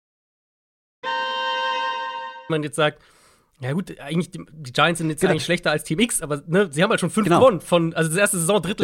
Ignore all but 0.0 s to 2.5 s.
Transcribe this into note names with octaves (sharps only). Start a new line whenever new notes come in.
C5 A#5